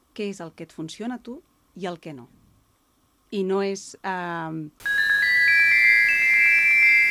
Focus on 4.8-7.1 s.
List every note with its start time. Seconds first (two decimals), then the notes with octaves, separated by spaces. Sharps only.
4.86 G#6
4.98 A6
5.10 G#6
5.22 B6
5.35 B6
5.48 D7
5.60 D7
5.72 C7
5.84 C7
6.09 E7
6.22 D7
6.34 D7
6.46 D7
6.59 D7
6.71 D7
6.83 C7